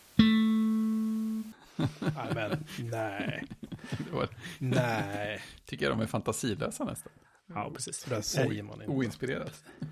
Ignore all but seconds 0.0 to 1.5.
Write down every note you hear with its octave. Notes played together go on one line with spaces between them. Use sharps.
A3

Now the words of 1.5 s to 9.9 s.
Nej, men nej. Var, Nej. tycker jag de är fantasilösa nästan. Ja, precis. Det säger man inte. Oinspirerat.